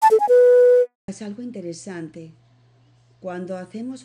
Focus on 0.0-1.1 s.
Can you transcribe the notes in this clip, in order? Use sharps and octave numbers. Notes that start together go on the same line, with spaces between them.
A5
A4
G#5
B4